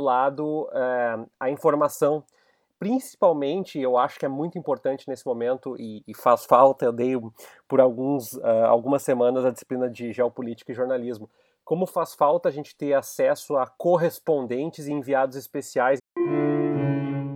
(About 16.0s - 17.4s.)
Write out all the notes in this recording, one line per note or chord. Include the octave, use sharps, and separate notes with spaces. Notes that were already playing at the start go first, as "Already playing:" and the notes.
F4
D3 E4
C#3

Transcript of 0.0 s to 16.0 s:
lado, é, a informação principalmente eu acho que é muito importante nesse momento e, e faz falta. Eu dei por alguns, uh, algumas semanas a disciplina de geopolítica e jornalismo. Como faz falta a gente ter acesso a correspondentes e enviados especiais